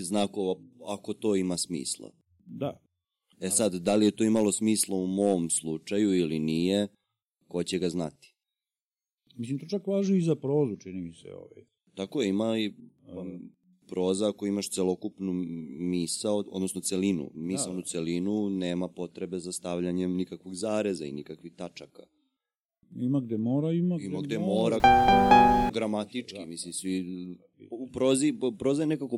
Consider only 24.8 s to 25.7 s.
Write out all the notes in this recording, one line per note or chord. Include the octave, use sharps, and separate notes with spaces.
B2 G5
G3 B3 G5
B2 G#5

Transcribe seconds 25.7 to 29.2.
gramatički, mislim, svi, u prozi, proza je nekako